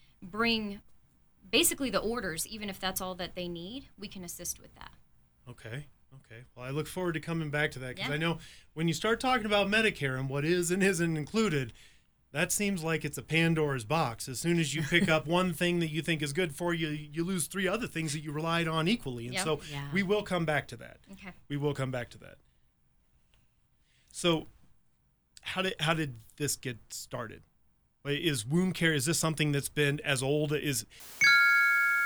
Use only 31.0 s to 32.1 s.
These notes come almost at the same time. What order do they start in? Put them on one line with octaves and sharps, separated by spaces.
C#7 G#6 F6